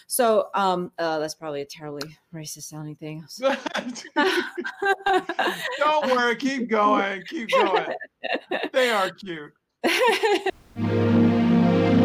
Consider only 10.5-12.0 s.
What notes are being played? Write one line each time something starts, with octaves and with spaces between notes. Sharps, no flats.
G#2 F3 A#3
C4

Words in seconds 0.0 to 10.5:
So um uh, that's probably a terribly racist sounding thing. Don't worry. Keep going. Keep going. They are cute.